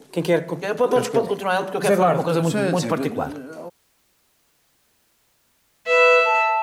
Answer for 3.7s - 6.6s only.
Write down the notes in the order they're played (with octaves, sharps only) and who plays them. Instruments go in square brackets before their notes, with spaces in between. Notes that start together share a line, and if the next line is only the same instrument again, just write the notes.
[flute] B4 [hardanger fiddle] E5
[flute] A5